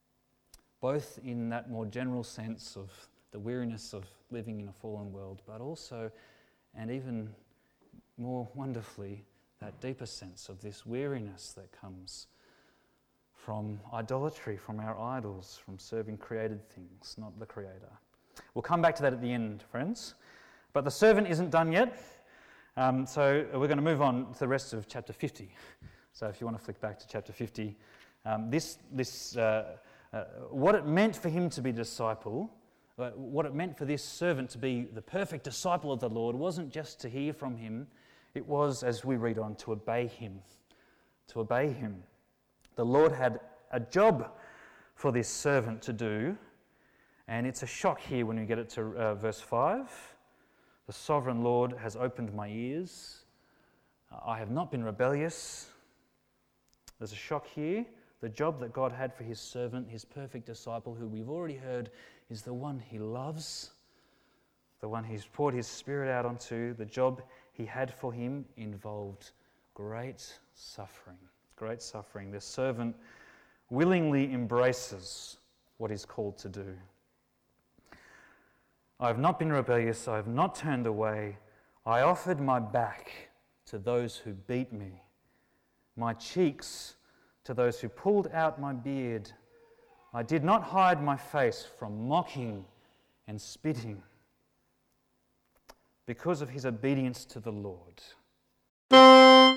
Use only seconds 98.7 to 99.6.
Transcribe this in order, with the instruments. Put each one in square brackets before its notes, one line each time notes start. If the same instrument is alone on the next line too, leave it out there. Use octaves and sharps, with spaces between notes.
[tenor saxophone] C4 [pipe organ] C6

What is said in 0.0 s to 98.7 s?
both in that more general sense of the weariness of living in a fallen world, but also, and even more wonderfully, that deeper sense of this weariness that comes from idolatry, from our idols, from serving created things, not the Creator. We'll come back to that at the end, friends. But the servant isn't done yet. Um, so we're going to move on to the rest of chapter 50. So if you want to flick back to chapter 50, um, this, this uh, uh, what it meant for him to be a disciple, uh, what it meant for this servant to be the perfect disciple of the Lord, wasn't just to hear from him, it was, as we read on, to obey him. To obey him. The Lord had a job for this servant to do, and it's a shock here when we get it to uh, verse 5. The sovereign Lord has opened my ears. I have not been rebellious. There's a shock here. The job that God had for his servant, his perfect disciple, who we've already heard is the one he loves, the one he's poured his spirit out onto, the job he had for him involved great suffering. Great suffering. The servant willingly embraces what he's called to do. I have not been rebellious, I have not turned away. I offered my back to those who beat me, my cheeks to those who pulled out my beard. I did not hide my face from mocking and spitting. Because of his obedience to the Lord,